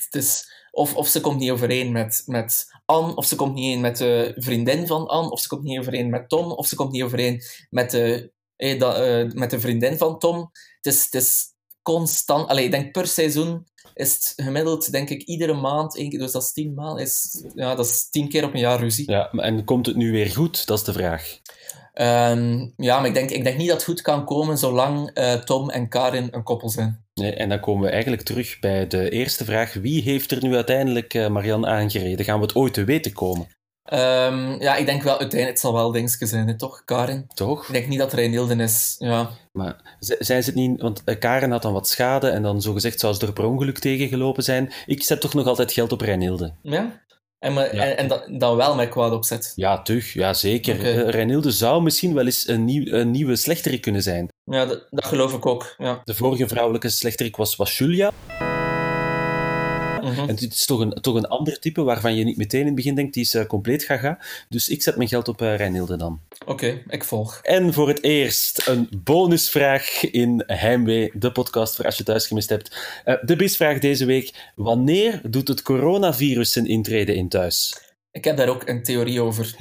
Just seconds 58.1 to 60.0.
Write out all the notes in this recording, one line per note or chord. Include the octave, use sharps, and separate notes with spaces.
E5
C#3 E3 G#3 B3 E4 B4 D#5
B4 D#5